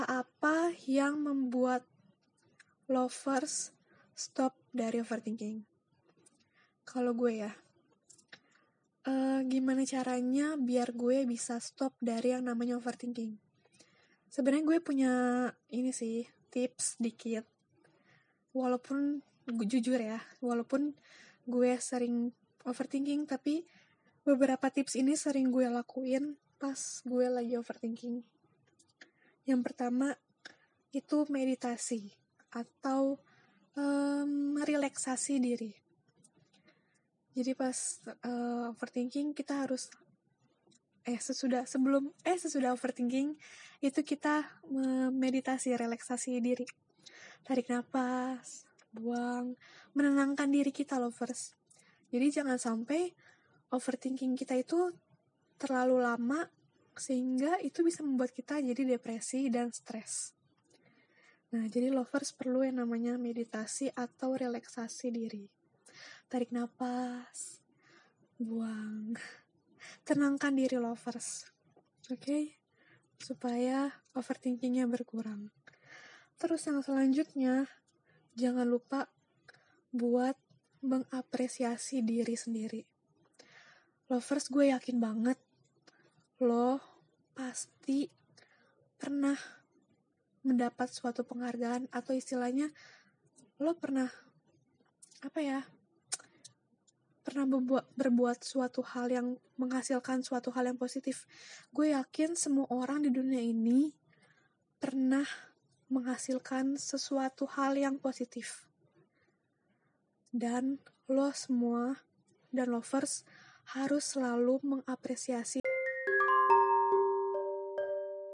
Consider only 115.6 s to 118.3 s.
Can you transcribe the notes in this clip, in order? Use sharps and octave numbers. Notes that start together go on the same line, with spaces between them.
C5 C7
A#6
G4 G#6
D6
C6
G4 A#5
G4
D5
D5